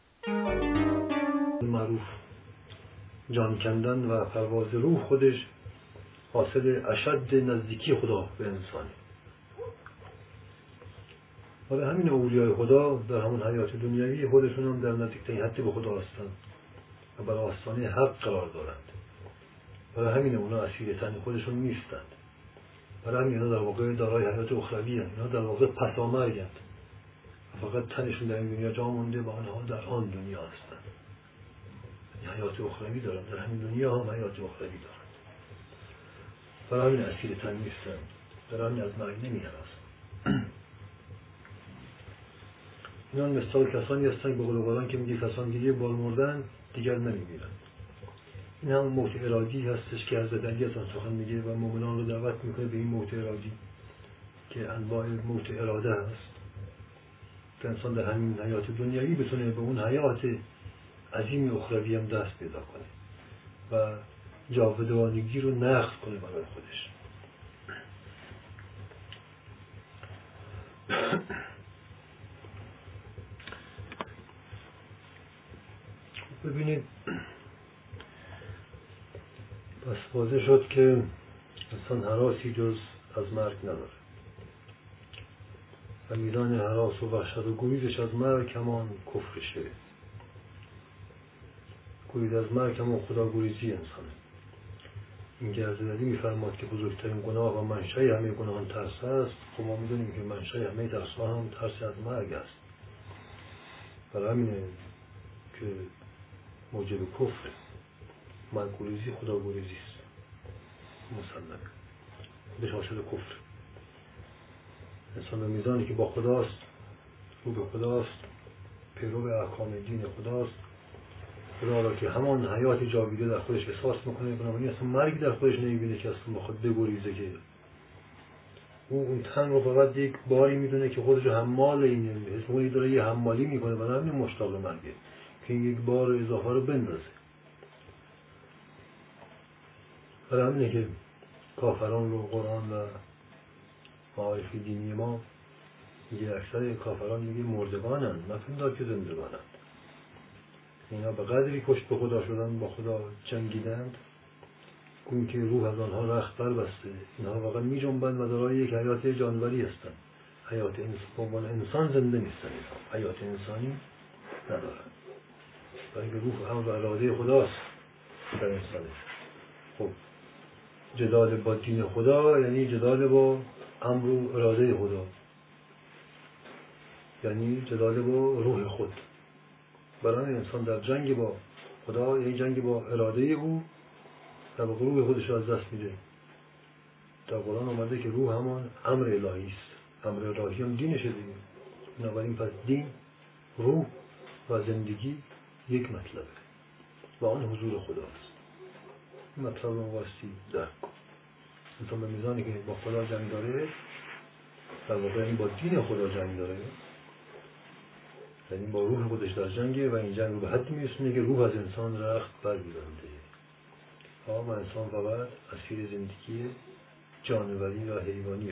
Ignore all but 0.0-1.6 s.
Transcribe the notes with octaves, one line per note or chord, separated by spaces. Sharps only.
G#3 A#4
G1 F#4 D5
D4
G2 D#4 E4
C#4 D4 D5